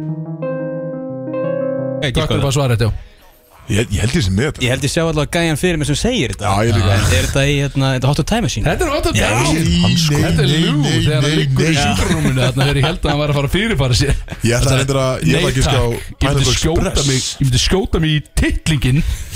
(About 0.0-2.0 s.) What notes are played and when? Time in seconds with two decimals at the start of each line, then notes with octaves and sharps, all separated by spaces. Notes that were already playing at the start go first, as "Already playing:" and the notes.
Already playing: D#3 D#4
0.09 E3
0.25 E3
0.42 C4 C5
0.60 D#4
0.76 E3
0.93 C4
1.09 C3
1.27 D#4
1.34 C5
1.44 E3 C#5
1.61 C4
1.78 C3